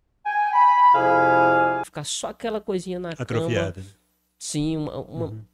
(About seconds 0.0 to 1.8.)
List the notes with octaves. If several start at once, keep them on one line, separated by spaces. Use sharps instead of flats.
G5 G#5
B5
F2 C3 E4 G#4 F5 G#5